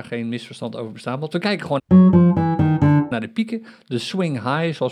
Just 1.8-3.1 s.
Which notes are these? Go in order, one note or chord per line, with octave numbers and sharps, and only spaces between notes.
F#3
F3
E3
D#3
D3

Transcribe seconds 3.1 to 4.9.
naar de pieken. De swing high, zoals